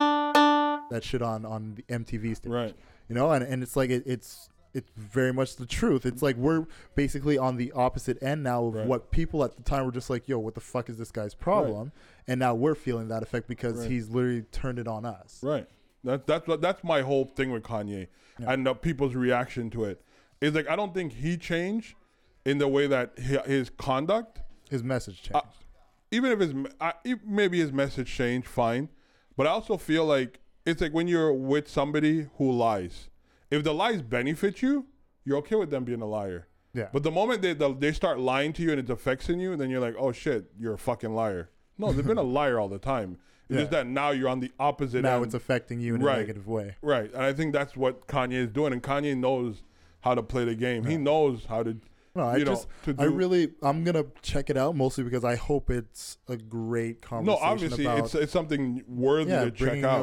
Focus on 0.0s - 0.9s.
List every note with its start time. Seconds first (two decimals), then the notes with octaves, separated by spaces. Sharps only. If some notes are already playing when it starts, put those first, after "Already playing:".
Already playing: D4
0.35 D4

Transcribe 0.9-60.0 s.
that shit on on the MTV stage. Right. You know, and, and it's like it, it's it's very much the truth. It's like we're basically on the opposite end now of Right. what people at the time were just like, "Yo, what the fuck is this guy's problem?" And now we're feeling that effect because Right. he's literally turned it on us. Right. That, that's that's my whole thing with Kanye Yeah. and uh, people's reaction to it. Is like I don't think he changed in the way that his conduct, His message changed. Even if his me- I, maybe his message changed, fine. But I also feel like it's like when you're with somebody who lies. If the lies benefit you, you're okay with them being a liar. yeah. But the moment they the, they start lying to you and it's affecting you, then you're like, oh shit, you're a fucking liar. No, they've been a liar all the time. It's just that now you're on the opposite now end. it's affecting you in Right. a negative way. Right, and I think that's what Kanye is doing, and Kanye knows how to play the game. He knows how to. No, I you know, just, to I really, I'm gonna check it out mostly because I hope it's a great conversation. No, obviously, about it's it's something worthy yeah, to check out.